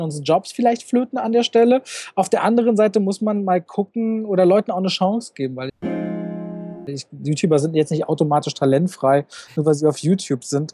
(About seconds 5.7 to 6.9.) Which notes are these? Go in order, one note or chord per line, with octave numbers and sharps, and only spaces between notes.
F3 G#3 C4 D#4